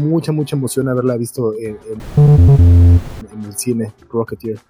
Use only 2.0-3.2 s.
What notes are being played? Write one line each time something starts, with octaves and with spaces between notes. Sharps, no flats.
D3
D3
F2
C#3
F2